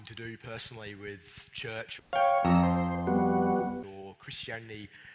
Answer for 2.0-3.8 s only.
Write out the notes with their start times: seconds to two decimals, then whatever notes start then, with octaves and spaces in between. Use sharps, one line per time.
2.13 C#5 F5 G5
2.45 F2 A#5 E6
2.63 C5
3.07 G3 B3 F#4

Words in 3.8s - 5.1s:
or Christianity